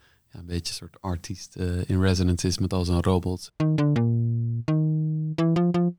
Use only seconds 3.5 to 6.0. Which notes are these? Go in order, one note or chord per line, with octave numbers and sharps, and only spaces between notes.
D#3
D3
A#2
D#3
E3
F3
F3